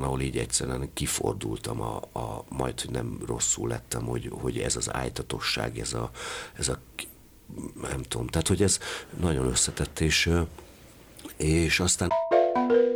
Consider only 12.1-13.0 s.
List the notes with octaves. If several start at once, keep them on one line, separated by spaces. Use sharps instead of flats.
E5 A#5 B5
F4 A4 B4 D5 E5 F5
B3 F#5 B5
A#4 B4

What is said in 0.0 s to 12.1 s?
ahol így egyszerűen kifordultam, a, a, majd hogy nem rosszul lettem, hogy, hogy ez az ájtatosság, ez a, ez a nem tudom, tehát hogy ez nagyon összetett, és és aztán